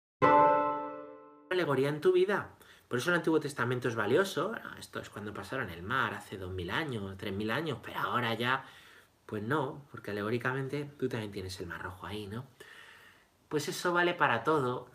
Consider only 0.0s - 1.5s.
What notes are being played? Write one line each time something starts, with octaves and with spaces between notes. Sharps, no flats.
D4 A4 B4 C5